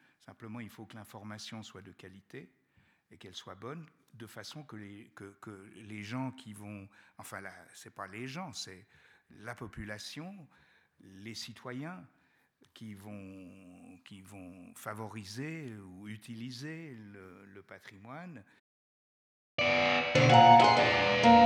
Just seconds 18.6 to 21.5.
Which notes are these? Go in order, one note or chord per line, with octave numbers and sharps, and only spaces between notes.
B3 D5
B2 D3 C5
A#2 F#5 A#5
E4 G#4 F#5 C6
B4 D5 F5
A#3